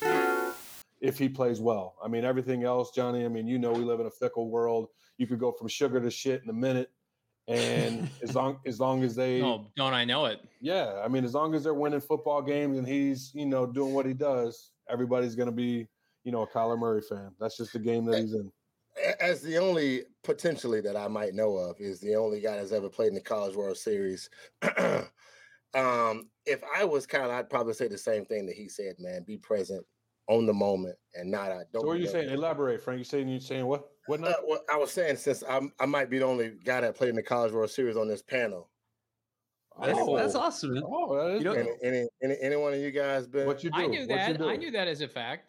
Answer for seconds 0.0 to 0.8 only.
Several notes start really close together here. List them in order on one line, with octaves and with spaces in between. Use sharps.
A4 F#4 F4 B3 C#4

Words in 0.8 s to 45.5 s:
if he plays well. I mean, everything else, Johnny, I mean, you know, we live in a fickle world. You could go from sugar to shit in a minute. And as long as long as they Oh, don't I know it? Yeah. I mean, as long as they're winning football games and he's, you know, doing what he does, everybody's gonna be you know, a Kyler Murray fan. That's just the game that he's in. As the only potentially that I might know of is the only guy that's ever played in the College World Series. um, if I was Kyler, I'd probably say the same thing that he said, man. Be present on the moment and not I don't. So what are you saying? Elaborate, Frank. You saying you saying what? What not? Uh, well, I was saying since I'm, I might be the only guy that played in the College World Series on this panel. That's, oh, that's awesome. Man. Oh, that is you know, any, any, any, any one of you guys been? What you do? I knew that. I knew that as a fact.